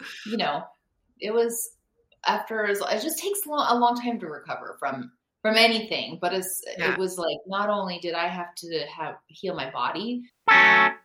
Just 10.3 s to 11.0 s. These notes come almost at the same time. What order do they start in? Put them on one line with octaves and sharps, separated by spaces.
A4 C#4 F#3 A3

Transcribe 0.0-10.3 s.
you know, it was after it just takes a long time to recover from from anything but it's yeah. it was like not only did i have to have heal my body